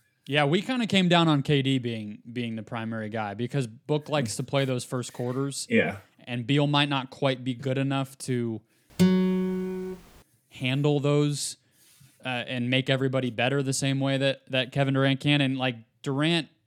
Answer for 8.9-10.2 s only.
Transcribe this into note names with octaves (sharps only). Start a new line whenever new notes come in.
F#3